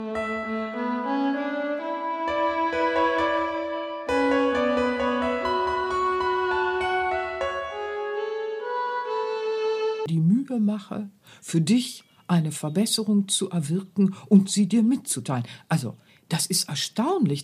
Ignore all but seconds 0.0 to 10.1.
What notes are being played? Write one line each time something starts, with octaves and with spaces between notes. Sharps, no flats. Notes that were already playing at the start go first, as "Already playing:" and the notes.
Already playing: A3
E5
A3
B3
C#4
D4
E4
D5
B4
C#5
D5
C#4 B4
C#5
B3 D5
B4
B3 C#5
E5
F#4 B5
B5
C#6
B5
A5
F#5
E5
C#5
G#4
A4
B4
A4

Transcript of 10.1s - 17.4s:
die Mühe mache, für dich eine Verbesserung zu erwirken und sie dir mitzuteilen. Also das ist erstaunlich.